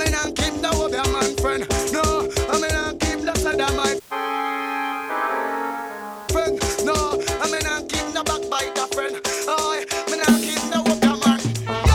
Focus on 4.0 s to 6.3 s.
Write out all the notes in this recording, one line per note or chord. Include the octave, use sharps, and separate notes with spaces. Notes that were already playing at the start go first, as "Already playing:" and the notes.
C#4 G#4 A4 G5 G#5 C6
C4 D#4 E4 G4 G#4 B4
A#3 C#4 A4
G#3